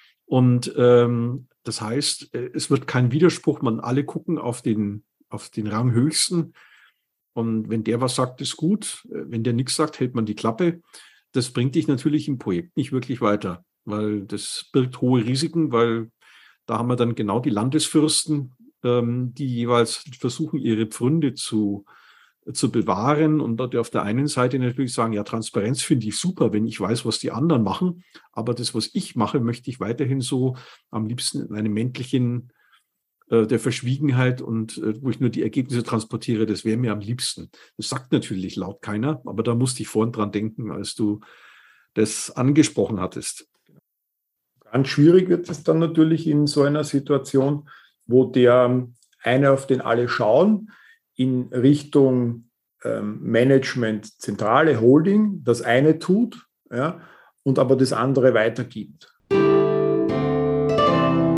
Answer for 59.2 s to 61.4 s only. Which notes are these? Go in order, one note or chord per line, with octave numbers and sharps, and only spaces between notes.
D3 G3 E4 G4
D2 D3 C4
E5
D5
E2 C3 E3 C4 C5